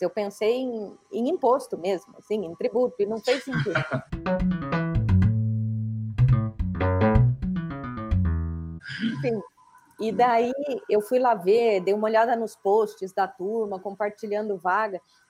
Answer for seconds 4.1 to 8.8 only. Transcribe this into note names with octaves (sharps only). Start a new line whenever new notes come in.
E3
F#3
F#3
E3
C#3
E3
A2
F#2
A2
B2
B2
A2
F#2
E2
F#2
A2
B2
F#3
E3
C#3
B2
A2
F#2
E2